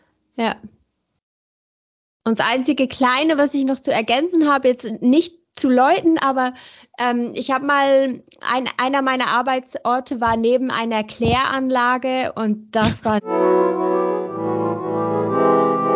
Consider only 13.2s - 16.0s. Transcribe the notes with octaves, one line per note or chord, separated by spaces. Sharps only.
F#3 B3 E4 A4
F#4
F4
F#3 B3 E4 F#4
G4
G#4
A2 E3 G3 G4
F#4
F4
A2 E3 G3 F#4
G4
G#4
C3 E3 G#3 C4 G4
C3 E3 G#3 C4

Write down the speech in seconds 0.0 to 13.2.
Ja. Und das einzige Kleine, was ich noch zu ergänzen habe, jetzt nicht zu Leuten, aber ähm, ich habe mal, ein, einer meiner Arbeitsorte war neben einer Kläranlage und das war